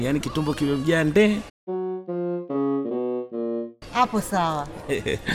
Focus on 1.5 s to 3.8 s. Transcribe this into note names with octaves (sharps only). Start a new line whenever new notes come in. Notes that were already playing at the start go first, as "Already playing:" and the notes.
F#3
F3
C#3
A#2
B2
A#2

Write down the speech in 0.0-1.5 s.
yaani kitumbo kimemjaa nde.